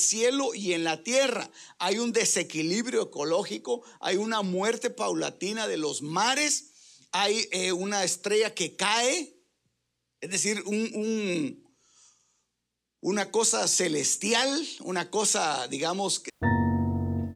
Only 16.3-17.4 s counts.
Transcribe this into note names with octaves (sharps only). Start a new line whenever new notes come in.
F#1 A#2 B3 A#5 A6 A#6